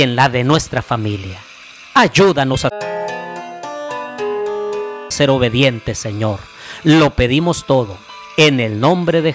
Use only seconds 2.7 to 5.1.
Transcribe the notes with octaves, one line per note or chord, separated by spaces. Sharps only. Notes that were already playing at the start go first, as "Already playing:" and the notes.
Already playing: G#3
F3
B3
F4
D4
B3
G#3
D4
B3